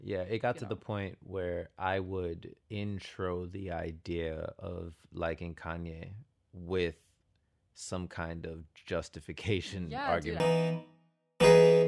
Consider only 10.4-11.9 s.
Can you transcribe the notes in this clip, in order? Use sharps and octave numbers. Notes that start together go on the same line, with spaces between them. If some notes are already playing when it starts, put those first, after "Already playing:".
Already playing: E3 B3 D#4
E3 B3 D#4 G#4 B4